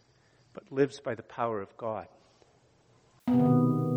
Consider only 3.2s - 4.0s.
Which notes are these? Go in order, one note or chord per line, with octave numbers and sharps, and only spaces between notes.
B3
C3
D#3
B2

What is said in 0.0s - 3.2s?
but lives by the power of God.